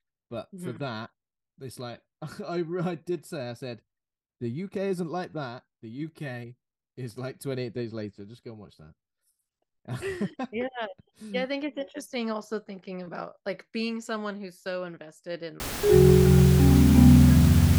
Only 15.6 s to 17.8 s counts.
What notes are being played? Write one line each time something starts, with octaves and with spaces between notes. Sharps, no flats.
G#4
D#2 C#3 F#3 F#4
D#2 C#3 F#3
D#2 C#3 F#3 C#4
B3
G#3
A3
D#2 C#3 F#3 B3
F#2 E3